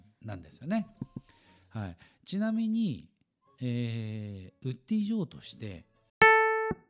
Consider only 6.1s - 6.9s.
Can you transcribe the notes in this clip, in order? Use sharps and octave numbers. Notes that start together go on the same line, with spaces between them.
A4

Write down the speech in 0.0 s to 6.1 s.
なんですよね。はい、ちなみに、えーウッディ・ジョーとして